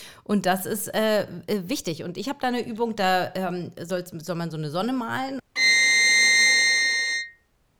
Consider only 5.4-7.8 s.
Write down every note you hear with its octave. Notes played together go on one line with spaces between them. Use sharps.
A#6 C7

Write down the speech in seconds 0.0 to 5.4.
und das ist äh, äh, wichtig. Und ich habe da eine Übung, da ähm, soll, soll man so eine Sonne malen